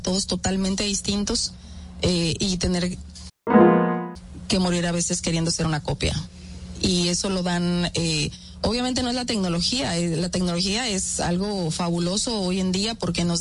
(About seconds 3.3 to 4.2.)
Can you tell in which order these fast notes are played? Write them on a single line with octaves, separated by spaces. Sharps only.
A#3 B3 G#3 F3 F4